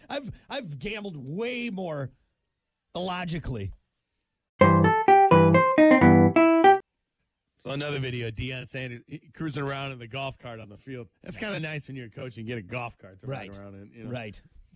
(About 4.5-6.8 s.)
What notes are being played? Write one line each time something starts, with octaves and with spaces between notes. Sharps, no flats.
G2 E3 C5
A4
G4
G2 E3 B4
C5
D#4
C4
G2 E3 B3
E4
G4